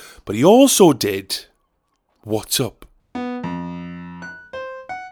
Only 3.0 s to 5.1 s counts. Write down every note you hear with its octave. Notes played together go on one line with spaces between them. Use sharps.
B3
F2
F#6
C5
F#5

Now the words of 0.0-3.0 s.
But he also did What's Up